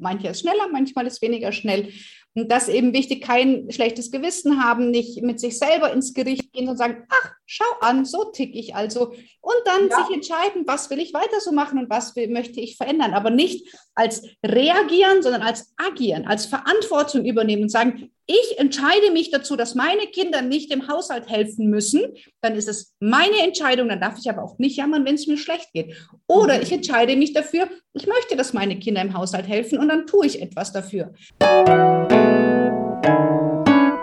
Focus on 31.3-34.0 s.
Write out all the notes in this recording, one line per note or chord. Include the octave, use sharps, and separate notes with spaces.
F#3 D5 G#5
E3 E5 F#5
B2 G#3 A3 B3
D3 D#3 E4 G#5
C#4 D4 B4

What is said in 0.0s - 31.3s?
Manchmal ist schneller, manchmal ist weniger schnell. Und das eben wichtig, kein schlechtes Gewissen haben, nicht mit sich selber ins Gericht gehen und sagen, ach, schau an, so tick ich also. Und dann ja. sich entscheiden, was will ich weiter so machen und was will, möchte ich verändern. Aber nicht als reagieren, sondern als agieren, als Verantwortung übernehmen und sagen, ich entscheide mich dazu, dass meine Kinder nicht im Haushalt helfen müssen, dann ist es meine Entscheidung, dann darf ich aber auch nicht jammern, wenn es mir schlecht geht. Oder mhm. ich entscheide mich dafür, ich möchte, dass meine Kinder im Haushalt helfen und dann tue ich etwas dafür.